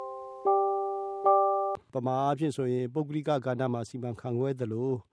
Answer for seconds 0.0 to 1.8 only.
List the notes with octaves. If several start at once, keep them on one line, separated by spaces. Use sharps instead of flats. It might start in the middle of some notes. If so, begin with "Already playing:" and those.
Already playing: G4 C5 G5 C6
G4 D5 G5 D6
G4 D5 G5 D6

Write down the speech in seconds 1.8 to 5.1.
ပမာအဖြစ်ဆိုရင်ပုဂ္ဂလိကကဏ္ဍမှာစီမံခန့်ခွဲသလို